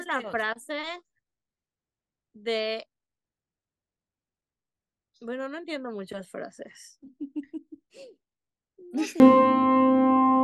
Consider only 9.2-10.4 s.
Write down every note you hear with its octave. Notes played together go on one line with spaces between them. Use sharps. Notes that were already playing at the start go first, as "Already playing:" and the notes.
Already playing: C4